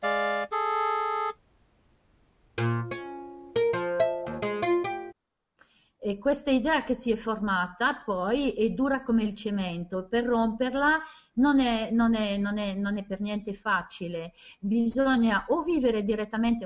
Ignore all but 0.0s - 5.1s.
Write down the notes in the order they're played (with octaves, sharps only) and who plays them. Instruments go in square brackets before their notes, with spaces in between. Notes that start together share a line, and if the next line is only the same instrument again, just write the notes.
[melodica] G#3 D5 F5
G#4 A4
[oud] A#2
C#4
A#4
F3
E5
D#2
G#3
F4
G4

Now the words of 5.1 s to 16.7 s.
E questa idea che si è formata poi è dura come il cemento, per romperla non è, non è, non è, non è per niente facile, bisogna o vivere direttamente